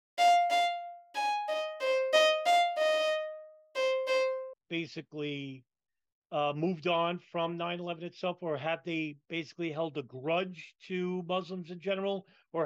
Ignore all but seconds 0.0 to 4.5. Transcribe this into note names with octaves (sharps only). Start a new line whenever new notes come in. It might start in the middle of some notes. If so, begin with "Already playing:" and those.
F5
F5
G#5
D#5
C5
D#5
F5
D#5
C5
C5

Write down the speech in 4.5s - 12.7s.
basically uh, moved on from 9-11 itself or have they basically held a grudge to muslims in general or